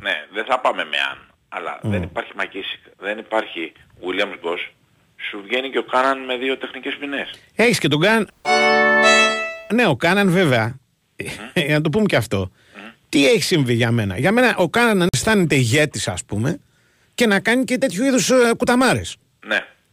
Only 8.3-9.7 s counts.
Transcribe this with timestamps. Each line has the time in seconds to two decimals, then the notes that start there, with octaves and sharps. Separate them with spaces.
8.45 D3 A3 F#4 A4 F#5
9.03 E5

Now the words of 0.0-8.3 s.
Ναι, δεν θα πάμε με αν. Αλλά δεν υπάρχει Μακίσικ, δεν υπάρχει Williams Goss. Σου βγαίνει και ο Κάναν με δύο τεχνικές ποινές. Έχεις και τον Κάναν.